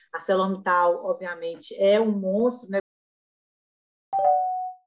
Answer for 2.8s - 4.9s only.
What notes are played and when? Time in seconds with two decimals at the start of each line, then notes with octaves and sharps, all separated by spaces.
4.13 G5
4.19 D5
4.24 F#5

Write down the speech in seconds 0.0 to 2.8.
A ArcelorMittal, obviamente, é um monstro, né?